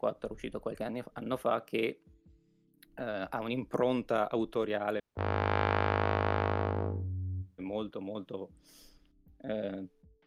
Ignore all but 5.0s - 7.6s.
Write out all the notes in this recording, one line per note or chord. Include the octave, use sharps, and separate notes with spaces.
G#1 F#2